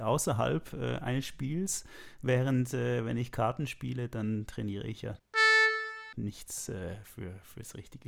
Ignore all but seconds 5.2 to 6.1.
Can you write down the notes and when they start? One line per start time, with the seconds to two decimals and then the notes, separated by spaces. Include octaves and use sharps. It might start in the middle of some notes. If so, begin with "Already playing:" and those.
5.35 A4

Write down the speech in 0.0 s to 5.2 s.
außerhalb äh, eines Spiels, während äh, wenn ich Karten spiele, dann trainiere ich ja